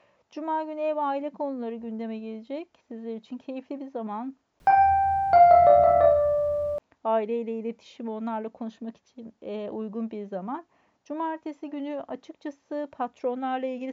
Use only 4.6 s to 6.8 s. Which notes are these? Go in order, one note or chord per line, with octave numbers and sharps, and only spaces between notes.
G5
F5
E5
D5
E5
D5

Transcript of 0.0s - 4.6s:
Cuma günü ev aile konuları gündeme gelecek. Sizler için keyifli bir zaman.